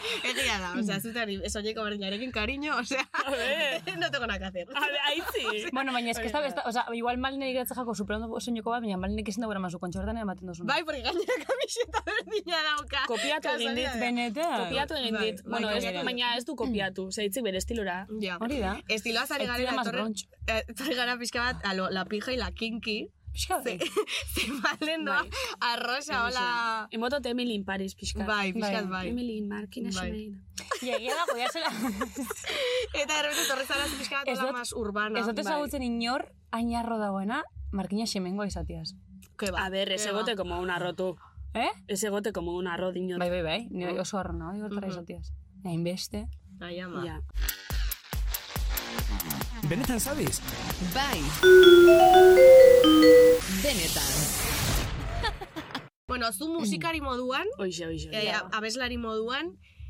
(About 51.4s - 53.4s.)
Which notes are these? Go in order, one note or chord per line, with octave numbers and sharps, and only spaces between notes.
F#4
F4
E5
F#5
F#4
C5
B4
D#4
B4